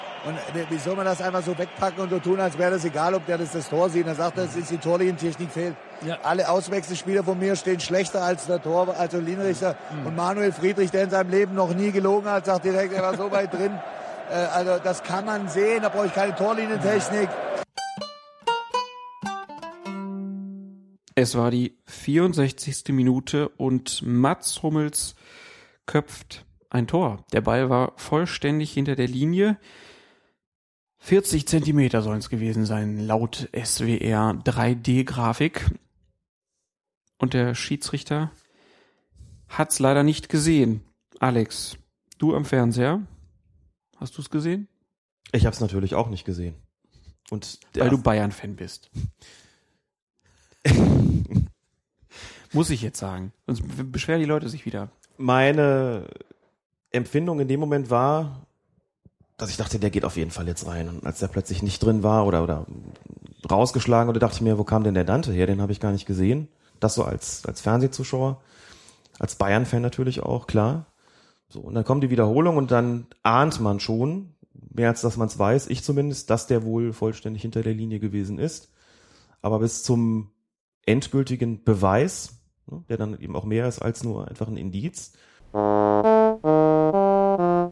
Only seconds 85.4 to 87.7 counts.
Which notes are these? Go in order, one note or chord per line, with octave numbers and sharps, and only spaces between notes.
G#2
A3
D#3
G3
F3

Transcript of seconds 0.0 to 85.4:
Und wie soll man das einfach so wegpacken und so tun, als wäre das egal, ob der das, das Tor sieht. Dann sagt er, es ist die Torlinientechnik fehlt. Ja. Alle Auswechselspieler von mir stehen schlechter als der Tor, also Linienrichter. Mhm. Und Manuel Friedrich, der in seinem Leben noch nie gelogen hat, sagt direkt, er war so weit drin. Äh, also das kann man sehen, da brauche ich keine Torlinientechnik. Es war die 64. Minute und Mats Hummels köpft ein Tor. Der Ball war vollständig hinter der Linie. 40 Zentimeter sollen es gewesen sein, laut SWR 3D-Grafik. Und der Schiedsrichter hat's leider nicht gesehen. Alex, du am Fernseher, hast du es gesehen? Ich habe es natürlich auch nicht gesehen. Und Weil du Bayern-Fan bist. Muss ich jetzt sagen. Sonst beschweren die Leute sich wieder. Meine Empfindung in dem Moment war, dass ich dachte, der geht auf jeden Fall jetzt rein. Und als der plötzlich nicht drin war oder, oder rausgeschlagen wurde, dachte ich mir, wo kam denn der Dante her? Den habe ich gar nicht gesehen. Das so als, als Fernsehzuschauer, als Bayern-Fan natürlich auch, klar. So, und dann kommt die Wiederholung und dann ahnt man schon, mehr als dass man es weiß, ich zumindest, dass der wohl vollständig hinter der Linie gewesen ist. Aber bis zum endgültigen Beweis, ne, der dann eben auch mehr ist als nur einfach ein Indiz,